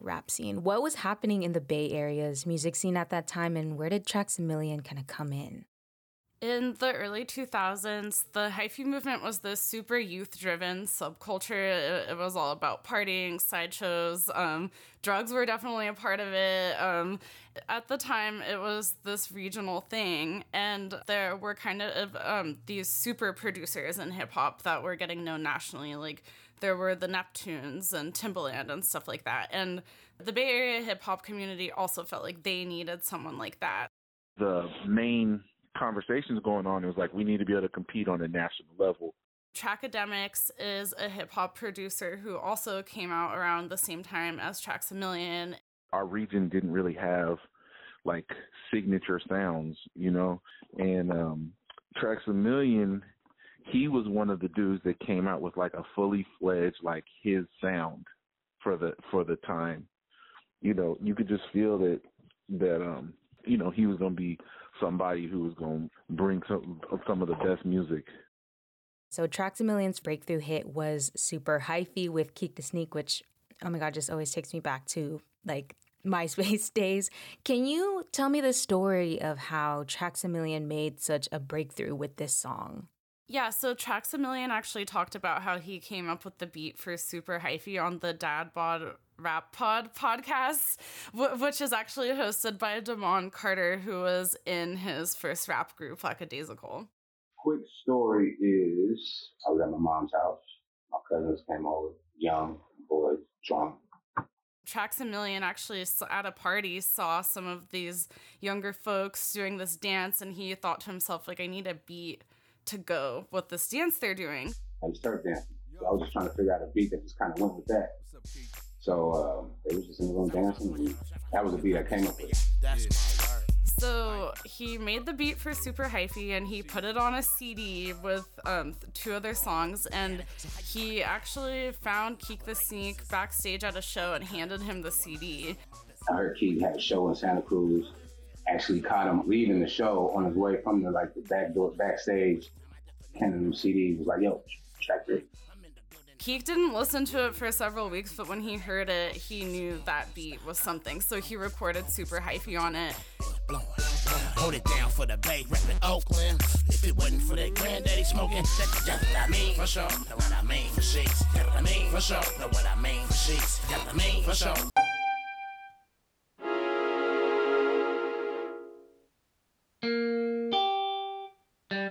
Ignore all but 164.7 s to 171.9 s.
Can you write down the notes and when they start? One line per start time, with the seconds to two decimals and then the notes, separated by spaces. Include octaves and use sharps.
164.77 G5
166.41 C#4 E4 F4 G#4 A#4
169.83 A#3
170.53 G4
171.71 G3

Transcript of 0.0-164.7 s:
rap scene. What was happening in the Bay Area's music scene at that time, and where did Traxamillion kind of come in? In the early 2000s, the hyphy movement was this super youth driven subculture. It, it, was all about partying, sideshows. Um, drugs were definitely a part of it. Um, at the time, it was this regional thing. And there were kind of um, these super producers in hip hop that were getting known nationally. Like there were the Neptunes and Timbaland and stuff like that. And the Bay Area hip hop community also felt like they needed someone like that. The main conversations going on. It was like we need to be able to compete on a national level. Trackademicks is a hip hop producer who also came out around the same time as Traxamillion. Our region didn't really have like signature sounds, you know, and um Traxamillion, he was one of the dudes that came out with like a fully fledged like his sound for the for the time. You know, you could just feel that that um you know he was going to be somebody who was going to bring some some of the best music. So Traxamillion's breakthrough hit was Super Hyphy with Keak the Sneak, which oh my god, just always takes me back to like MySpace days. Can you tell me the story of how Traxamillion made such a breakthrough with this song? Yeah, so Traxamillion actually talked about how he came up with the beat for Super Hyphy on the Dad Bod Rap Pod podcast, which is actually hosted by Damon Carter, who was in his first rap group, Lackadaisical. Quick story is I was at my mom's house. My cousins came over, young boys, drunk. Traxamillion actually at a party saw some of these younger folks doing this dance, and he thought to himself, like, I need a beat to go with this dance they're doing. I started dancing. So I was just trying to figure out a beat that just kind of went with that. So um, they was just in the room dancing. And that was the beat I came up with. So he made the beat for Super Hyphy and he put it on a CD with um, two other songs. And he actually found Keak the Sneak backstage at a show and handed him the CD. I heard Keak had a show in Santa Cruz. Actually caught him leaving the show on his way from the like the back door backstage. Handed him the CD. Was like, "Yo, check it." Keak didn't listen to it for several weeks, but when he heard it, he knew that beat was something. So he recorded Super Hyphy on it. Hold it down for the Bay, reppin' Oakland. If it wasn't for that granddaddy smoking, that's what I mean for sure. Know what I mean for sheets. Know what I mean for sure. Know what I mean for sheets. Know what I mean for sure.